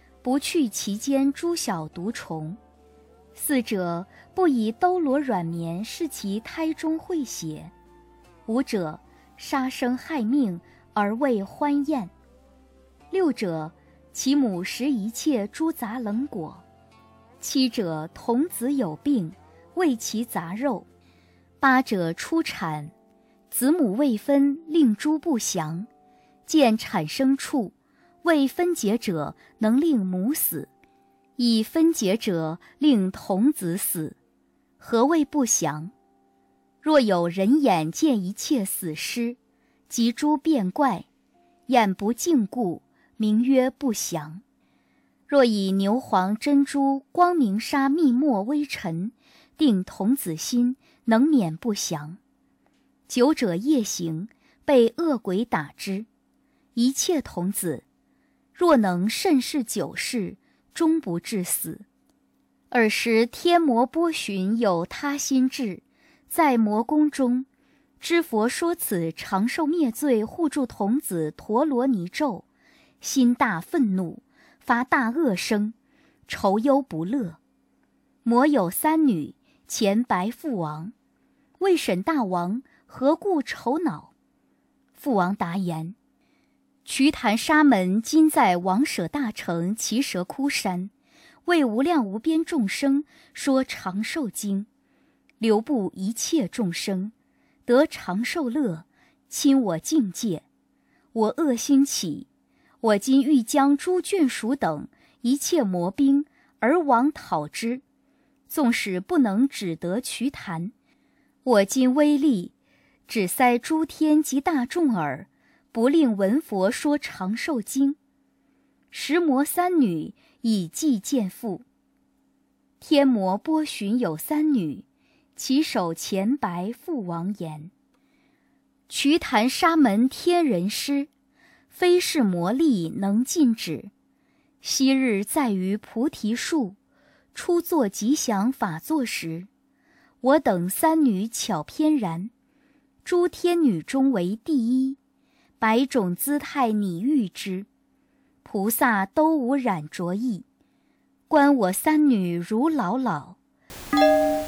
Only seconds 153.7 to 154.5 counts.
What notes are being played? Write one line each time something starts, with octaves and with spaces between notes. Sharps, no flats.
D4 D#5 G5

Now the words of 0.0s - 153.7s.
不去其间诸小毒虫。四者不以兜罗软绵视其胎中会血，五者杀生害命而为欢宴，六者其母食一切诸杂冷果，七者童子有病为其杂肉，八者出产，子母未分令诸不祥，见产生处未分解者能令母死。已分解者令童子死，何谓不祥？若有人眼见一切死尸，及诸变怪，眼不净故，名曰不祥。若以牛黄珍珠光明沙密墨微尘定童子心，能免不祥。久者夜行，被恶鬼打之。一切童子，若能慎事久事。终不至死。尔时天魔波旬有他心志，在魔宫中，知佛说此长寿灭罪护助童子陀罗尼咒，心大愤怒，发大恶声，愁忧不乐。魔有三女，前白父王，未审大王何故愁恼？父王答言。瞿昙沙门今在王舍大城奇蛇窟山，为无量无边众生说长寿经，留布一切众生，得长寿乐，亲我境界。我恶心起，我今欲将诸眷属等一切魔兵而往讨之，纵使不能只得瞿昙，我今威力，只塞诸天及大众耳。不令闻佛说长寿经，十魔三女以祭见父。天魔波旬有三女，其首前白父王言：瞿昙沙门天人师，非是魔力能禁止。昔日在于菩提树，初作吉祥法座时，我等三女巧翩然，诸天女中为第一。百种姿态你遇之，菩萨都无染着意。观我三女如老老，